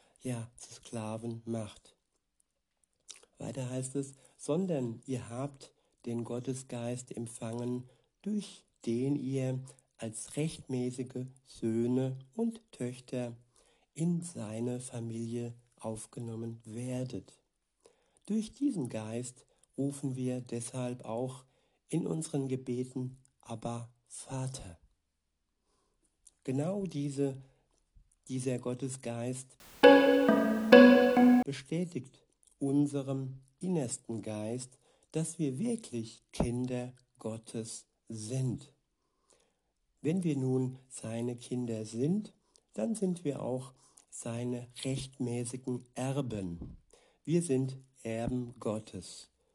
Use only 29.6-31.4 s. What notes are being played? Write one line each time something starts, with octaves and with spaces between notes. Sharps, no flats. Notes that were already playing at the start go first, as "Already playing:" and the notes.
C#4 B4 C#5
A3
B3 B4 C#5
B3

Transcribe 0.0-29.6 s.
ja, zu Sklaven macht. Weiter heißt es, sondern ihr habt den Gottesgeist empfangen, durch den ihr als rechtmäßige Söhne und Töchter in seine Familie aufgenommen werdet. Durch diesen Geist rufen wir deshalb auch in unseren Gebeten aber Vater. Genau diese, dieser Gottesgeist